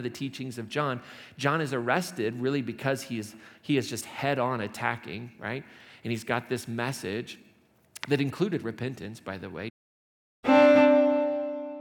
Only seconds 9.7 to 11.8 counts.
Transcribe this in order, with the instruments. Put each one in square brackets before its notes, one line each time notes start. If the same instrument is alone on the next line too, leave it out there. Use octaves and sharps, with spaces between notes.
[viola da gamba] C4 D4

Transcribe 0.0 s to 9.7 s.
of the teachings of John. John is arrested really because he is, he is just head on attacking, right? And he's got this message that included repentance, by the way,